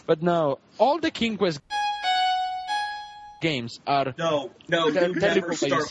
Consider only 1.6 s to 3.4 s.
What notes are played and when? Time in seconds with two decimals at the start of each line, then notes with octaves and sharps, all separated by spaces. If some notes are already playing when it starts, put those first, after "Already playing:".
1.71 G#5
2.03 F#5
2.68 G#5